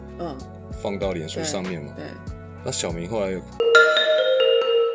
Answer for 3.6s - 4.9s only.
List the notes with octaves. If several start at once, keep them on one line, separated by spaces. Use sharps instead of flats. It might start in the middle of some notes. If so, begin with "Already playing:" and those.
Already playing: A#4
D#5 F6
D#5
C5
A#4
A#4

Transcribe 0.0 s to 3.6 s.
嗯，放到脸书上面嘛。对，那小明后来